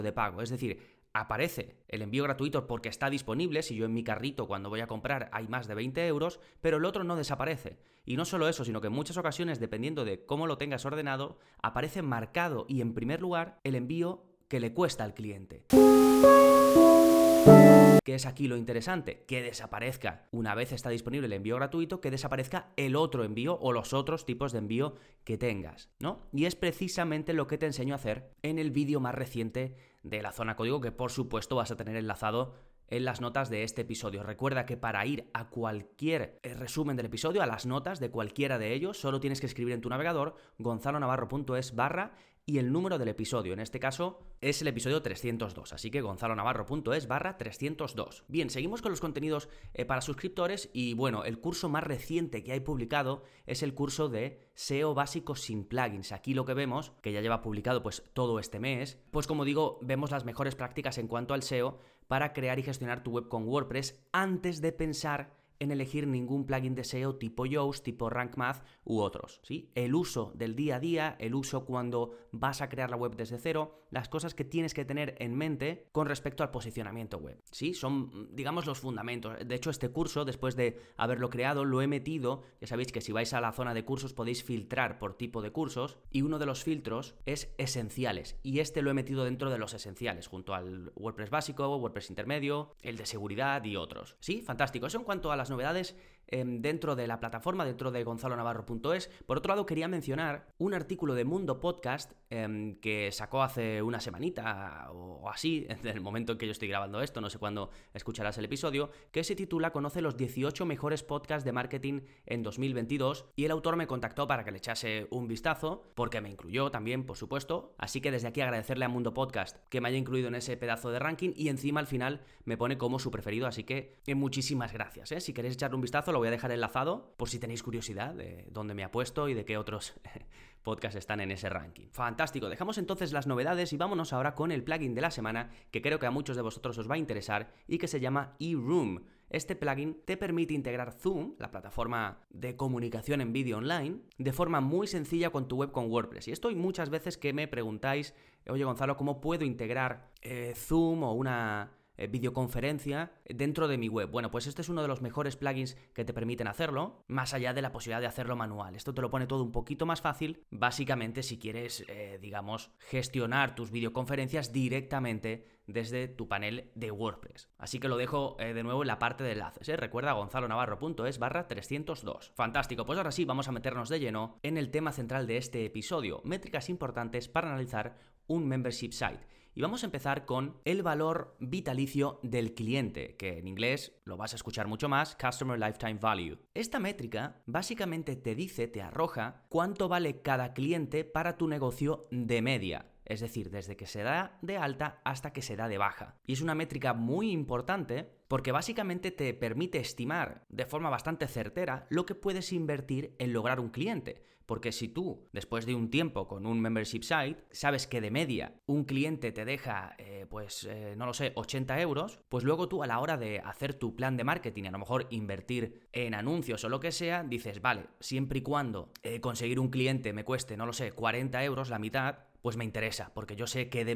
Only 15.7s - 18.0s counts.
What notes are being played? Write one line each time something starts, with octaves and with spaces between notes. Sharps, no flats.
C4 G#4
C#5
E4
D3 G3 C#4 A4 E5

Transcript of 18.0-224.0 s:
¿Qué es aquí lo interesante? Que desaparezca, una vez está disponible el envío gratuito, que desaparezca el otro envío o los otros tipos de envío que tengas, ¿no? Y es precisamente lo que te enseño a hacer en el vídeo más reciente de la zona código que por supuesto vas a tener enlazado en las notas de este episodio. Recuerda que para ir a cualquier eh, resumen del episodio, a las notas de cualquiera de ellos, solo tienes que escribir en tu navegador gonzalonavarro.es barra y el número del episodio. En este caso es el episodio 302, así que gonzalonavarro.es barra 302. Bien, seguimos con los contenidos eh, para suscriptores y bueno, el curso más reciente que hay publicado es el curso de SEO básico sin plugins. Aquí lo que vemos, que ya lleva publicado pues todo este mes, pues como digo, vemos las mejores prácticas en cuanto al SEO para crear y gestionar tu web con WordPress antes de pensar en elegir ningún plugin de SEO tipo Yoast, tipo Rank Math u otros. ¿sí? El uso del día a día, el uso cuando vas a crear la web desde cero, las cosas que tienes que tener en mente con respecto al posicionamiento web. ¿sí? Son, digamos, los fundamentos. De hecho, este curso, después de haberlo creado, lo he metido. Ya sabéis que si vais a la zona de cursos podéis filtrar por tipo de cursos y uno de los filtros es esenciales. Y este lo he metido dentro de los esenciales, junto al WordPress básico, WordPress intermedio, el de seguridad y otros. ¿Sí? Fantástico. Eso en cuanto a las novedades em, dentro de la plataforma, dentro de gonzalonavarro.es. Por otro lado, quería mencionar un artículo de Mundo Podcast em, que sacó hace una semanita o así, en el momento en que yo estoy grabando esto, no sé cuándo escucharás el episodio, que se titula Conoce los 18 mejores podcasts de marketing en 2022 y el autor me contactó para que le echase un vistazo, porque me incluyó también, por supuesto, así que desde aquí agradecerle a Mundo Podcast que me haya incluido en ese pedazo de ranking y encima al final me pone como su preferido, así que eh, muchísimas gracias. ¿eh? Si queréis echarle un vistazo, lo voy a dejar enlazado por si tenéis curiosidad de dónde me ha puesto y de qué otros podcasts están en ese ranking. Fantástico, dejamos entonces las novedades y vámonos ahora con el plugin de la semana que creo que a muchos de vosotros os va a interesar y que se llama eRoom. Este plugin te permite integrar Zoom, la plataforma de comunicación en vídeo online, de forma muy sencilla con tu web con WordPress. Y esto hay muchas veces que me preguntáis, oye Gonzalo, ¿cómo puedo integrar eh, Zoom o una eh, videoconferencia dentro de mi web. Bueno, pues este es uno de los mejores plugins que te permiten hacerlo, más allá de la posibilidad de hacerlo manual. Esto te lo pone todo un poquito más fácil, básicamente si quieres, eh, digamos, gestionar tus videoconferencias directamente desde tu panel de WordPress. Así que lo dejo eh, de nuevo en la parte de enlaces. Recuerda gonzalonavarro.es barra 302. Fantástico, pues ahora sí vamos a meternos de lleno en el tema central de este episodio, métricas importantes para analizar un membership site. Y vamos a empezar con el valor vitalicio del cliente, que en inglés lo vas a escuchar mucho más, Customer Lifetime Value. Esta métrica básicamente te dice, te arroja cuánto vale cada cliente para tu negocio de media es decir, desde que se da de alta hasta que se da de baja. Y es una métrica muy importante porque básicamente te permite estimar de forma bastante certera lo que puedes invertir en lograr un cliente. Porque si tú, después de un tiempo con un membership site, sabes que de media un cliente te deja, eh, pues, eh, no lo sé, 80 euros, pues luego tú a la hora de hacer tu plan de marketing, a lo mejor invertir en anuncios o lo que sea, dices, vale, siempre y cuando eh, conseguir un cliente me cueste, no lo sé, 40 euros, la mitad, pues me interesa, porque yo sé que de